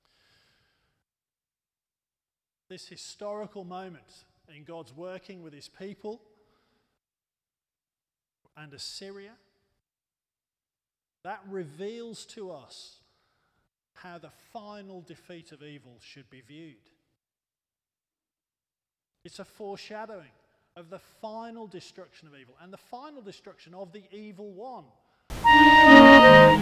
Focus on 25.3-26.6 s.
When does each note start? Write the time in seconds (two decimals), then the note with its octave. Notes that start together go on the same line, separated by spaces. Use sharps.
25.44 D4 D#4 A#5
25.86 A#3 C#4 D#5
26.21 D#3 G#3 C5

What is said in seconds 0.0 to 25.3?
This historical moment in God's working with his people and Assyria, that reveals to us how the final defeat of evil should be viewed. It's a foreshadowing of the final destruction of evil and the final destruction of the evil one.